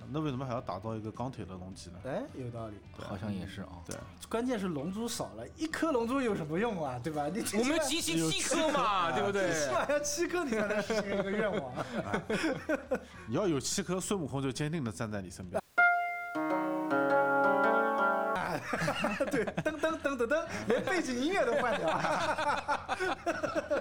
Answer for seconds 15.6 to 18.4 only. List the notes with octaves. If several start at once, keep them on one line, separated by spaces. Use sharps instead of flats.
F5
D#3
F#3
C#3
C#4
G3
A3
G3